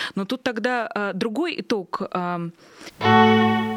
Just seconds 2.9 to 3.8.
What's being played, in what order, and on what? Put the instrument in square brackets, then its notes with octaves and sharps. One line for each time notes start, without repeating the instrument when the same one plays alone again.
[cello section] A2 [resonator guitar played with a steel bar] A3 A4 [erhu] F#4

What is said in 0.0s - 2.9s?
Но тут тогда а, другой итог. А,